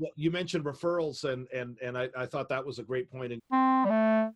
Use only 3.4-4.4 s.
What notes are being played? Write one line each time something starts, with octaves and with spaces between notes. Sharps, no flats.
C4
G3
A3